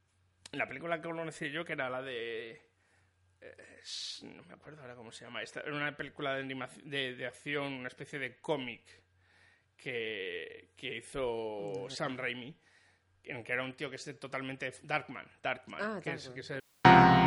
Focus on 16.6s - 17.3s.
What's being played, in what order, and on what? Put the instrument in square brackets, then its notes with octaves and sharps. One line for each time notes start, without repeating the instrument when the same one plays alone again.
[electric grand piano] C#2 C3 F3 F#5 A#5